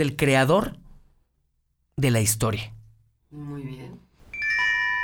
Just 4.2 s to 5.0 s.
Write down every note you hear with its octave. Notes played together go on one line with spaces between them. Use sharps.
D7
A6
A#6
B5